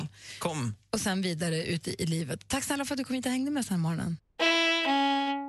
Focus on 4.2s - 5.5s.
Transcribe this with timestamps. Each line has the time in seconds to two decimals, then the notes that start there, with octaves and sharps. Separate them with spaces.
4.40 E4
4.86 C#4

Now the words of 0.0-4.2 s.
Ja, kom. Och sen vidare ut i, i livet. Tack snälla för att du kom hit och hängde med oss den här morgonen.